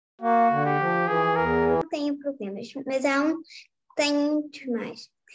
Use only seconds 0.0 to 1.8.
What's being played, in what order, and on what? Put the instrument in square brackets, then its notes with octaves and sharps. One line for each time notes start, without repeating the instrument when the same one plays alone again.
[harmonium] A#3 [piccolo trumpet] F#4
[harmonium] D3
[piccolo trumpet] G4
[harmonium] F3
[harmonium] E3 [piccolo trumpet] G#4
[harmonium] E2 [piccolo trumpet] A#4
[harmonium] E3